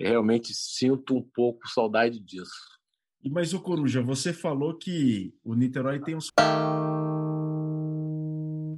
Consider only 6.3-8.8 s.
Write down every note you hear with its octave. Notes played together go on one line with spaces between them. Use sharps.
D#3 A3 D#4 G4 F5